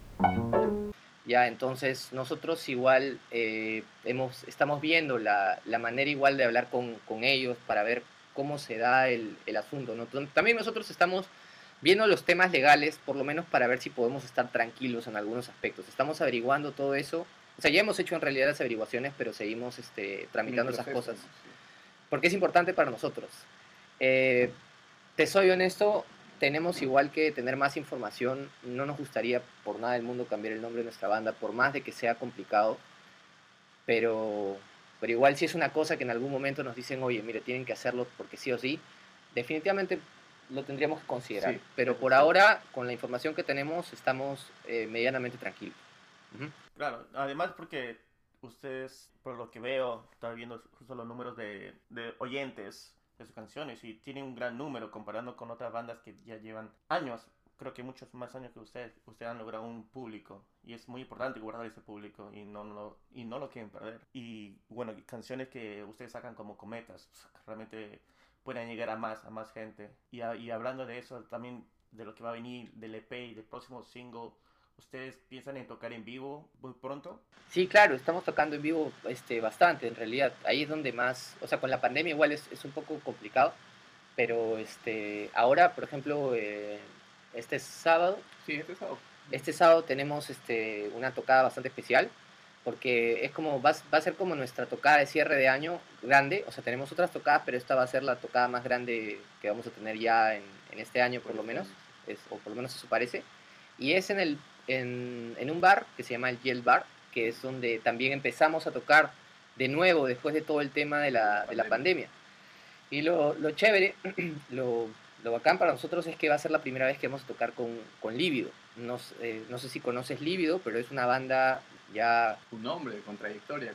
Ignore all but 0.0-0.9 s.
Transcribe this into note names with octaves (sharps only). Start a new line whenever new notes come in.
F#2 F#5
A#2
A3 F#4 A4 B4 C#5 D5
G#3